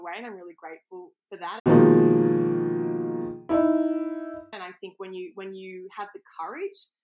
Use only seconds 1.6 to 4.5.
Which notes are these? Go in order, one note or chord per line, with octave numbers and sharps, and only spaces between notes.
B2 D#3 F3 G#3 A#3
D#4 E4